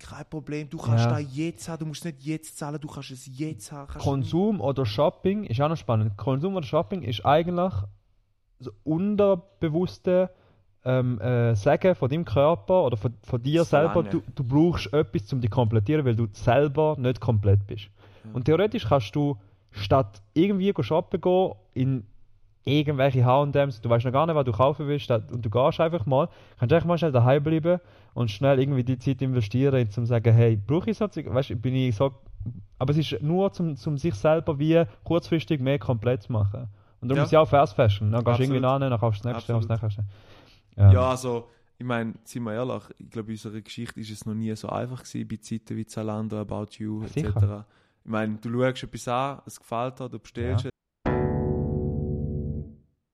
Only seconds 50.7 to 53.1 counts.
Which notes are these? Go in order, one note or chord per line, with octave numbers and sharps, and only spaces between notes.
F#1 D2 B2